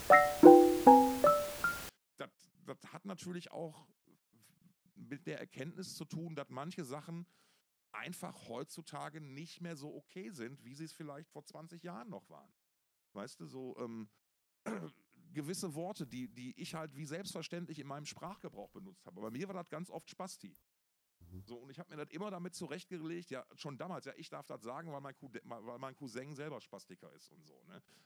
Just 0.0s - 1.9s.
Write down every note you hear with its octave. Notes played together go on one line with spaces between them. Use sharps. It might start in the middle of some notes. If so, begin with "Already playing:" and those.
D5 F#5 E6 A#6 C7
D#4 F4 B4 G5
C4 B4 G#5 A#5
D5 E6
F6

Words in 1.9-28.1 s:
das, das hat natürlich auch mit der Erkenntnis zu tun, dass manche Sachen einfach heutzutage nicht mehr so okay sind, wie sie es vielleicht vor 20 Jahren noch waren. Weißt du, so ähm, gewisse Worte, die, die ich halt wie selbstverständlich in meinem Sprachgebrauch benutzt habe. Bei mir war das ganz oft Spasti. Mhm. So, und ich habe mir das immer damit zurechtgelegt, ja, schon damals, ja, ich darf das sagen, weil mein, weil mein Cousin selber Spastiker ist und so, ne?